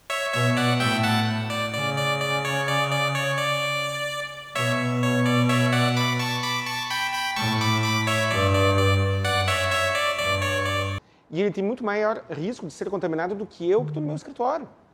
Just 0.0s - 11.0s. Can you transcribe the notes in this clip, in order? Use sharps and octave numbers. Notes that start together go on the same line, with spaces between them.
C#5 E5
B2 C#5 E5
D5 F#5
A2 E5 G5
F#5 A5
D5
C#3 D5
D5
D5
C#5
D5
D5
C#5
D5
B2 C#5 E5
C#5
D5
C#5 E5
D5 F#5
B5 D6
A5 C#6
B5 D6
A5 C#6
G5 B5
G5 B5
A2 A5 C#6
B5 D6
B5 D6
C#5 E5
G2 D5
D5
D5
F#2 D5 F#5
C#5 E5
C#5 E5
D5
G2 D5
C#5
D5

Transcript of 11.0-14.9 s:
E ele tem muito maior risco de ser contaminado do que eu, que estou no meu escritório.